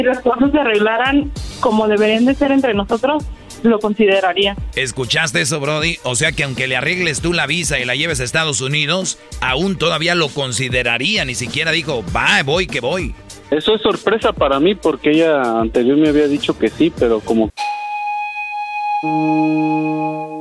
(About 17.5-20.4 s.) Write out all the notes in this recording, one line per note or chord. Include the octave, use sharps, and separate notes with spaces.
G#5
D#3